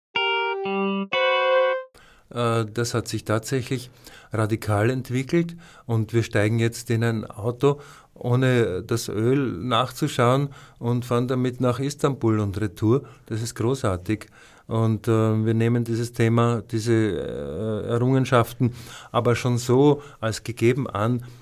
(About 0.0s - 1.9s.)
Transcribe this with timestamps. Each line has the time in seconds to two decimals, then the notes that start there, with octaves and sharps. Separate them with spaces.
0.16 G4 A#4
0.65 G3
1.13 F#4 B4 C5